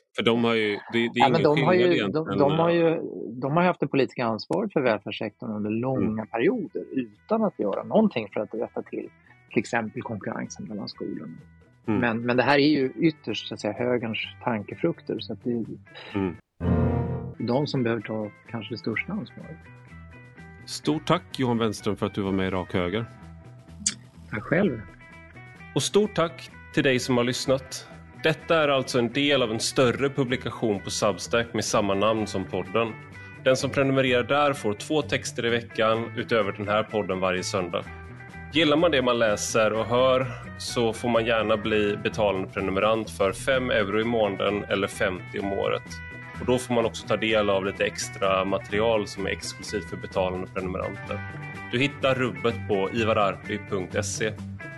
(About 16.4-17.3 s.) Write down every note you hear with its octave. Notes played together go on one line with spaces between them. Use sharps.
B1 F2 C3 E3 A#3